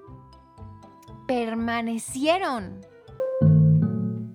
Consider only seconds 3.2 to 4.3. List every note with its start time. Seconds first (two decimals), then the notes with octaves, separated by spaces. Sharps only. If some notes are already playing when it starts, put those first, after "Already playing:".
Already playing: C5
3.41 G2 D#3 A3
3.82 A#2 F#3 A3